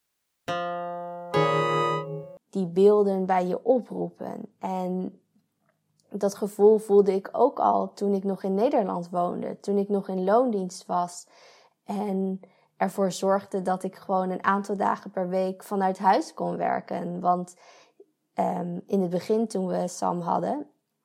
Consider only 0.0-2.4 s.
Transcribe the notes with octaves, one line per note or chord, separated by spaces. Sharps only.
F3
A#2 D#3 G#4 C#5 B5 D#6